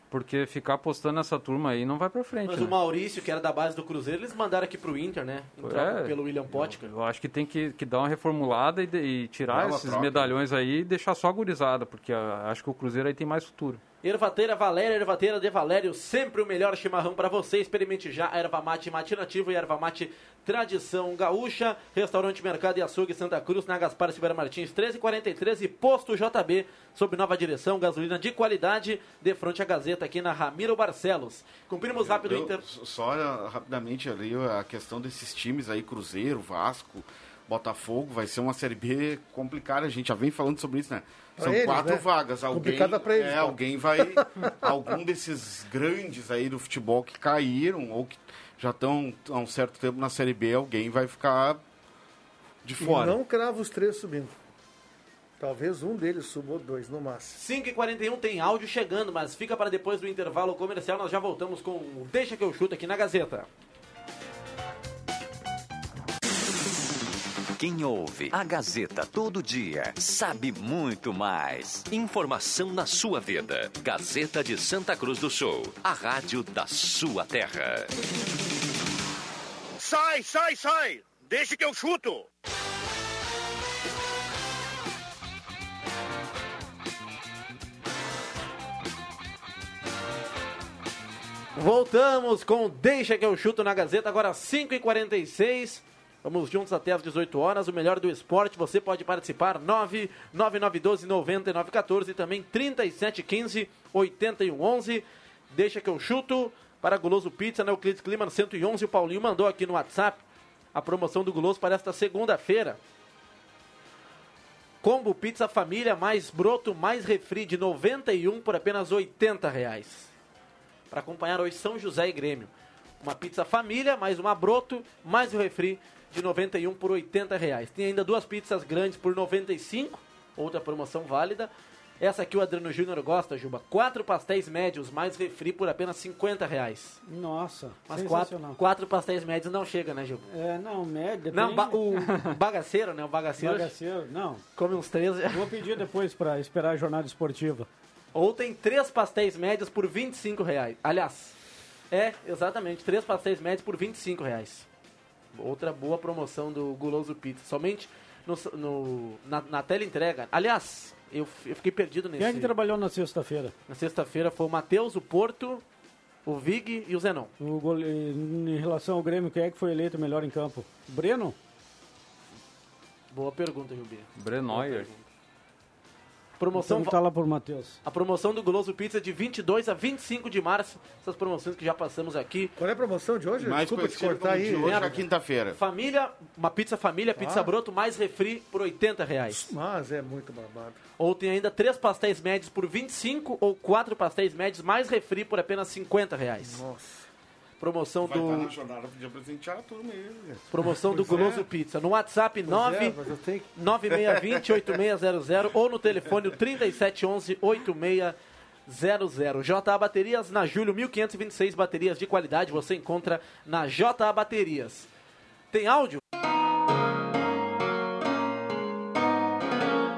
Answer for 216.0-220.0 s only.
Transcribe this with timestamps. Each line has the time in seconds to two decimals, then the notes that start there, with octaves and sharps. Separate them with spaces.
216.13 F4
216.23 F2 B3 D#4
216.68 C#3 F3 G#3 A#3 C#4
217.14 G#2 A#3 C#4
217.60 F#3 A#3
218.01 D#4
218.05 A#2 A#3 C#4
218.50 G#3
218.95 G#2 B3 D#4
219.40 F3 G#3 C#4
219.51 B3
219.60 A#3 C#4